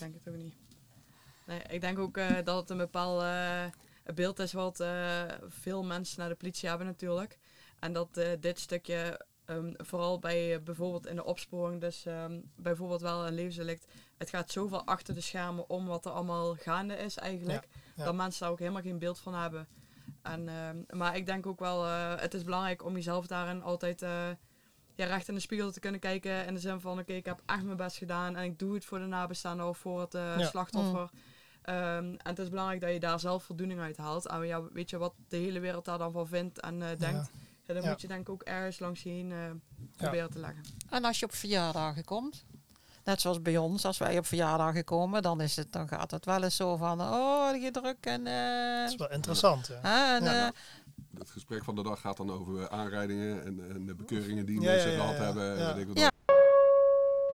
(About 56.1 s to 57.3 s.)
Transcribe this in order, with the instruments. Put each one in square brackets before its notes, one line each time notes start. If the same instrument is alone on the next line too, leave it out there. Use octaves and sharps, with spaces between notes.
[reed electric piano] C#5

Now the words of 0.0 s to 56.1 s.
ik denk het ook niet. Nee, ik denk ook eh, dat het een bepaald eh, beeld is wat eh, veel mensen naar de politie hebben natuurlijk. En dat eh, dit stukje, ehm, vooral bij eh, bijvoorbeeld in de opsporing, dus ehm, bijvoorbeeld wel een levensdelict, het gaat zoveel achter de schermen om wat er allemaal gaande is eigenlijk, ja. dat mensen daar ook helemaal geen beeld van hebben. En, ehm, maar ik denk ook wel, eh, het is belangrijk om jezelf daarin altijd eh, ja, recht in de spiegel te kunnen kijken. In de zin van, oké, ik heb echt mijn best gedaan en ik doe het voor de nabestaanden of voor het eh, Ja. slachtoffer. Ehm, en het is belangrijk dat je daar zelf voldoening uit haalt. En ja, weet je wat de hele wereld daar dan van vindt en eh, denkt. Ja. dan Ja. moet je denk ik ook ergens langs je heen eh, proberen te leggen. En als je op verjaardagen komt, net zoals bij ons, als wij op verjaardagen komen, dan, is het, dan gaat het wel eens zo van, oh, je druk en... eh, Dat is wel interessant. Ja. en, Ja. eh, Het gesprek van de dag gaat dan over eh, aanrijdingen en, en de bekeuringen die Ja, mensen ja, ja, gehad ja. hebben. Ja. En weet ik wat Ja.